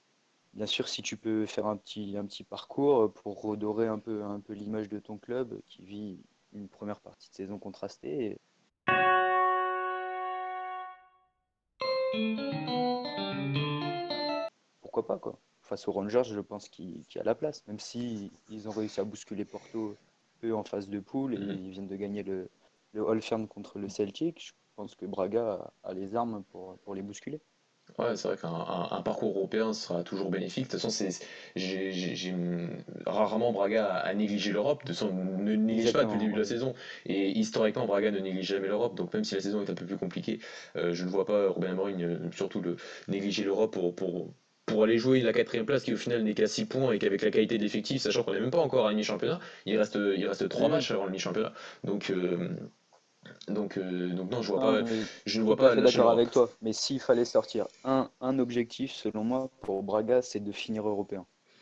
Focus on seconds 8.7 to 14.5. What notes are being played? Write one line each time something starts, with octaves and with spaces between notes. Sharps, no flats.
F#4 C#5
C5
A3
C#4
D#3
B3
D4
G3
C#3
D3
F4
D4
E5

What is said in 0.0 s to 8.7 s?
Bien sûr, si tu peux faire un petit, un petit parcours pour redorer un peu, un peu l'image de ton club qui vit une première partie de saison contrastée,